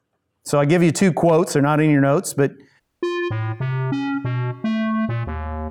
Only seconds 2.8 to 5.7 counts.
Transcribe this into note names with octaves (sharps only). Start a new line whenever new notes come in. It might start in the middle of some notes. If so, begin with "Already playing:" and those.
F4
A2
C3
C#4
B2
A3
A#2
D#2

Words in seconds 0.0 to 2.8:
So I give you two quotes, they're not in your notes, but